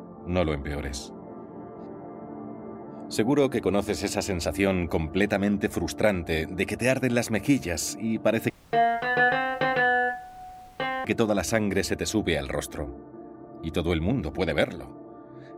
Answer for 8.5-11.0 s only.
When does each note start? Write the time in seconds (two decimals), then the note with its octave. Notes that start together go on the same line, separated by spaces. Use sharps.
8.73 A#3
9.02 B3
9.17 B3
9.32 C4
9.61 C4
9.76 B3
10.80 C4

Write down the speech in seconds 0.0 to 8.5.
No lo empeores. Seguro que conoces esa sensación completamente frustrante de que te arden las mejillas y parece